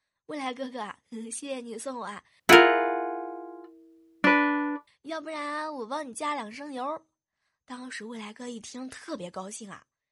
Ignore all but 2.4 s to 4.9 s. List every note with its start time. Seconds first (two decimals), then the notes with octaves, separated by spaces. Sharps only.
2.49 E4 F4 G#4 A#4 F#5
4.24 D4 B4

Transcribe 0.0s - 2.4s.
：“未来哥哥，谢谢你送我，啊，